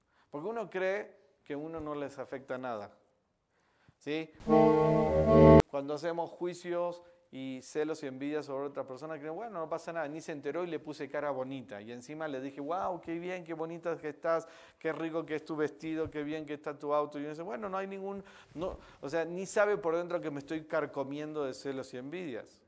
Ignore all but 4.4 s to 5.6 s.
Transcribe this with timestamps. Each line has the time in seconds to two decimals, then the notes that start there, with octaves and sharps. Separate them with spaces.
4.48 D#3 A3
4.73 D#2
4.99 D#2
5.24 D#2 A3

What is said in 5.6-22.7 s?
Cuando hacemos juicios y celos y envidias sobre otra persona, creen, bueno, no pasa nada, ni se enteró y le puse cara bonita. Y encima le dije, wow, qué bien, qué bonita que estás, qué rico que es tu vestido, qué bien que está tu auto. Y uno dice, bueno, no hay ningún, no, o sea, ni sabe por dentro que me estoy carcomiendo de celos y envidias.